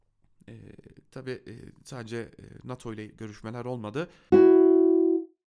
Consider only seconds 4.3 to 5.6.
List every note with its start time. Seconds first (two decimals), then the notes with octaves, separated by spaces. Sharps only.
4.32 E4 F#4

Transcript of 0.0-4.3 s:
E, tabii e, sadece e, NATO ile görüşmeler olmadı.